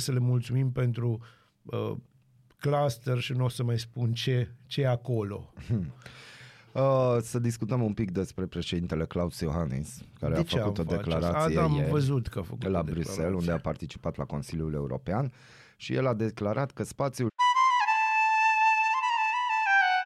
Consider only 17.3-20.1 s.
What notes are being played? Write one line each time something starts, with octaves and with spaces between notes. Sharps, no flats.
B5
C6
B5
G#5
A5
C6
B5
A#5
A5
B5
A5
G5
F#5